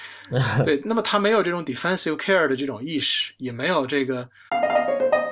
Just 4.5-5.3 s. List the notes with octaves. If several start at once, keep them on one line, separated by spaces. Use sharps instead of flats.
F5
D#5
F5
D#5
C#5
C5
D#5